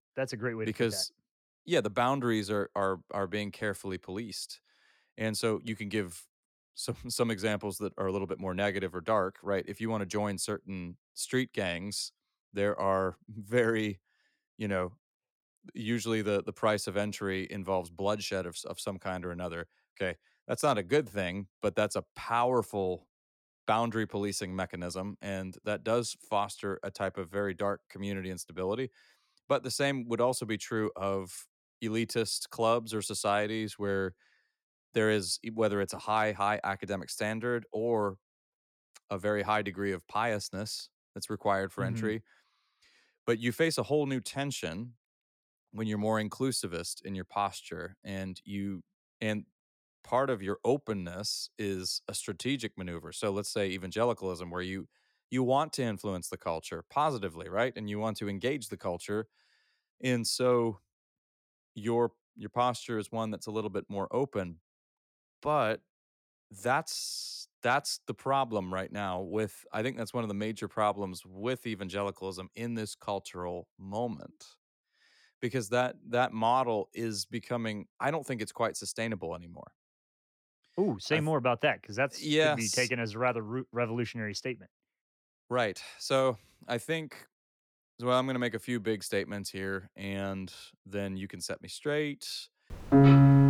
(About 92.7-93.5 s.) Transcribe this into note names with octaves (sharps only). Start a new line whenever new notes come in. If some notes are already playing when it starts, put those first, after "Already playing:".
C#3